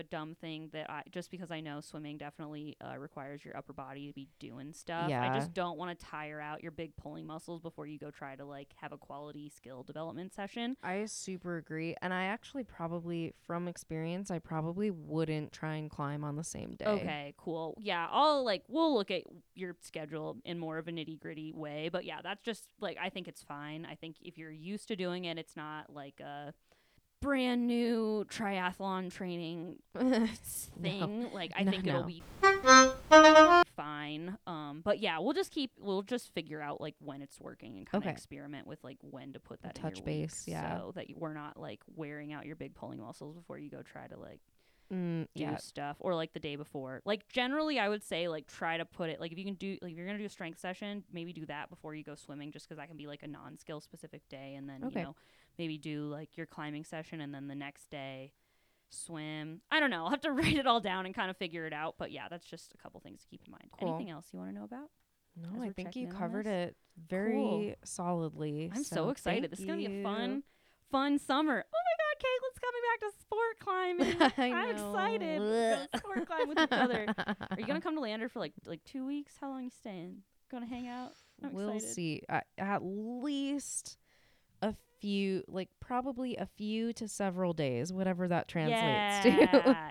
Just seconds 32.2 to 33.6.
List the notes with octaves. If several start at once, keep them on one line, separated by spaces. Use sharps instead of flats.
G4
C4
D#4
D#4
D#4
F4